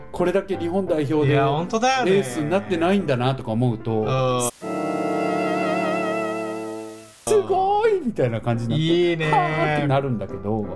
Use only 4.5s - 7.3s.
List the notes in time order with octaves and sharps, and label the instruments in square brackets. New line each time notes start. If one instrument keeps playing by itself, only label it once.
[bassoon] A2 [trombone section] D3 D#3 [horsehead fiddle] F#3 F5 [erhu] E5